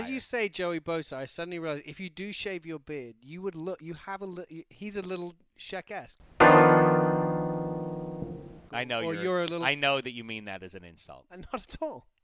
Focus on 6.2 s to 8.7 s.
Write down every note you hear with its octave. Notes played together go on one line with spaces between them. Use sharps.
D#3 F3 B3 D4 F4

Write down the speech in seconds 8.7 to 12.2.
I know or you're, you're a little. I know that you mean that as an insult. Not at all.